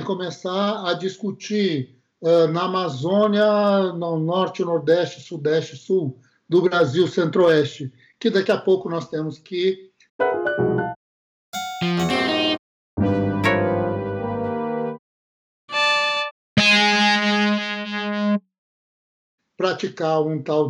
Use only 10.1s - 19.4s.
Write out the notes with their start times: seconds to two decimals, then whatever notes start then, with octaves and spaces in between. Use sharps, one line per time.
10.19 G#4 A#4 B4 E5 F#5 F#6
10.32 F4 G#4
10.45 D5 F#6
10.57 C2 B2 F3 G#3
10.78 F5 A5 F#6
11.53 F5 F#5
11.82 F3
11.98 E2 F#5
12.10 A#1 G2 C4 F#4
12.28 D#4
12.97 G#1 G2 D#3 G4 B4
13.44 F3 E4 A#4 C#5
14.21 A#3
15.70 D5 A5
16.58 G#3 G#5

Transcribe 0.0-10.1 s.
e começar a discutir uh, na Amazônia, no norte, nordeste, sudeste, sul do Brasil, centro-oeste, que daqui a pouco nós temos que